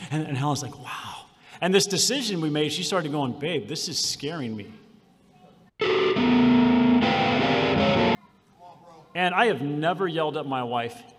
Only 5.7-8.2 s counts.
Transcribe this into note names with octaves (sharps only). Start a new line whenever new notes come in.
F#4 G4 A4
A3 B3
A3 B3 C4 F4 B4 G5
C4 G4 G#4 A#4 D5 F5
F2 G#3 C#5
F#3 A#3 F4 A4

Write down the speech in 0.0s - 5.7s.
And, and Helen's like, Wow. And this decision we made, she started going, Babe, this is scaring me.